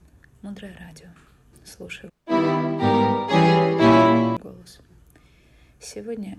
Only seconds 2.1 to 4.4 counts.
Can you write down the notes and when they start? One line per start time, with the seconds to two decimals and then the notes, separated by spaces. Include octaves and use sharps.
2.29 D#3 G3 B3 E4
2.79 G#2 G3 B3 G4 A#4
3.29 E3 G3 C#4 G#4
3.79 A#2 G3 C#4 E4